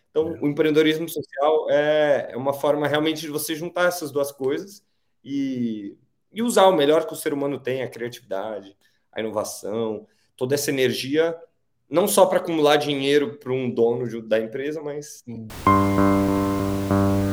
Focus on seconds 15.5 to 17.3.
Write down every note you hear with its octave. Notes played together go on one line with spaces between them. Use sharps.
G2 C6
G2
G2
G2
G2